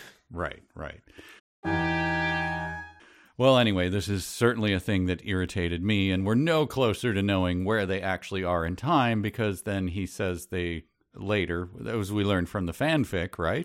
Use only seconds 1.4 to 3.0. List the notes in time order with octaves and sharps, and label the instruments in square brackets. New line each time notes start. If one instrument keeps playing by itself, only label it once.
[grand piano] E2 [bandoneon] D#4 [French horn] G4 [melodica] G#5